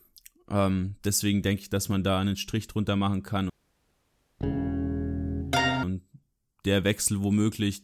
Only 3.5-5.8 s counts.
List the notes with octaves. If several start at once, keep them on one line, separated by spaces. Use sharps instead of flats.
E1 C#3
C3 F5 A#5